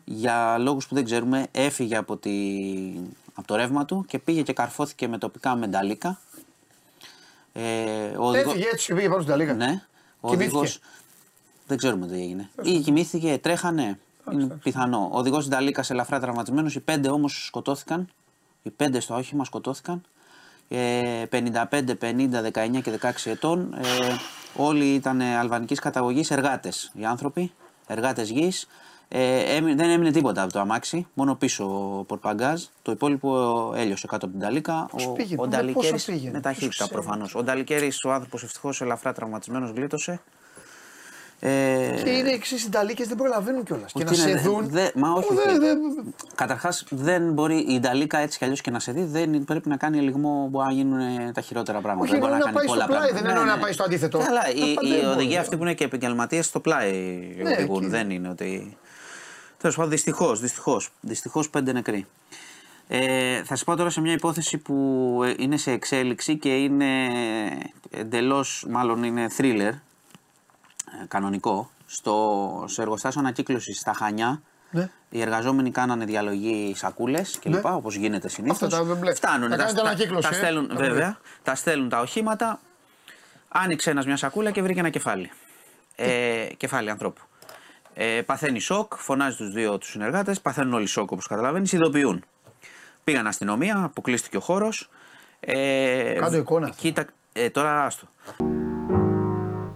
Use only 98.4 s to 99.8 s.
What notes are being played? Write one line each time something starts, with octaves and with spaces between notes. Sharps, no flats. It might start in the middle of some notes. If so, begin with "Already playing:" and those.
Already playing: D#2 D#3 F#3
G#2 D#3 F#3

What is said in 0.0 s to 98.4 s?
Για λόγους που δεν ξέρουμε, έφυγε από, τη, από το ρεύμα του και πήγε και καρφώθηκε με τοπικά μενταλίκα. Ε, ο οδηγό- Έφυγε έτσι και πήγε πάνω στην Ταλίκα. Ναι. Ο Κοιμήθηκε. οδηγός, δεν ξέρουμε τι έγινε. Ή κοιμήθηκε, τρέχανε. Είναι εντάξει. πιθανό. Ο οδηγός Νταλίκα ελαφρά τραυματισμένο. Οι πέντε όμως σκοτώθηκαν. Οι πέντε στο όχημα σκοτώθηκαν. Ε, 55, 50, 19 και 16 ετών. Ε, όλοι ήταν αλβανικής καταγωγής, εργάτες οι άνθρωποι, εργάτες γης. Ε, έμει- δεν έμεινε τίποτα από το αμάξι, μόνο πίσω ο πορπαγκάζ. Το υπόλοιπο έλειωσε κάτω από την Ταλίκα. Πώς Ο, πήγαινε, ο πόσο Νταλικέρης πήγαινε, με ποιος ταχύτητα ξέρει. προφανώς. Ο Νταλικέρης, ο άνθρωπος ευτυχώς ελαφρά τραυματισμένος, γλίτωσε. Ε, Και είναι εξής οι Ταλίκε δεν προλαβαίνουν κιόλας. Και να τι σε είναι, δουν. δε- μα όχι. Δε- όχι. δε- Καταρχάς, δεν μπορεί η Νταλίκα έτσι κι αλλιώς και να σε δει, δεν πρέπει να κάνει ελιγμό. Μπορεί να γίνουν ε, τα χειρότερα πράγματα. Όχι, δεν μπορεί εννοώ να, να κάνει πάει στο πολλά πλάι, πράγματα. δεν εννοώ να πάει στο αντίθετο. Καλά, Τα οι, πάντα οι μπορεί, οδηγοί ναι. αυτοί που είναι και επαγγελματίες στο πλάι Ναι, οδηγούν. εκεί. Δεν είναι ότι. Τέλος πάντων, δυστυχώς, δυστυχώς. Δυστυχώς πέντε νεκροί. Ε, θα σας πάω τώρα σε μια υπόθεση που ε, είναι σε εξέλιξη και είναι εντελώς, μάλλον είναι thriller, ε, κανονικό. Στο, σε εργοστάσιο ανακύκλωσης στα Χανιά, Ναι. οι εργαζόμενοι κάνανε διαλογή σακούλες κλπ. Ναι. Όπως γίνεται συνήθως. Αυτά τα μπλε. Φτάνουν. Τα κάνετε ανακύκλωση, τα ε. στέλνουν, Τα βέβαια. Τα στέλνουν τα οχήματα. Άνοιξε ένας μια σακούλα και βρήκε ένα κεφάλι. Ε, κεφάλι ανθρώπου. Ε, παθαίνει σοκ, φωνάζει τους δύο τους συνεργάτες. Παθαίνουν όλοι σοκ όπως καταλαβαίνεις. Ειδοποιούν. Πήγαν αστυνομία, αποκλείστηκε ο χώρος. Ε, Κάντο εικόνας. Κοίτα, ε, τώρα άστο.